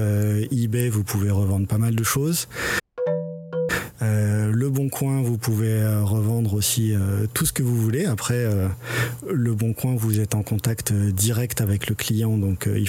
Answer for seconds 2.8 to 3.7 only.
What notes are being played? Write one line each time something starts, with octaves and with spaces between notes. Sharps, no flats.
B4
E3 D5
E3 B4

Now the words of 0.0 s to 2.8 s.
Euh, eBay, vous pouvez revendre pas mal de choses.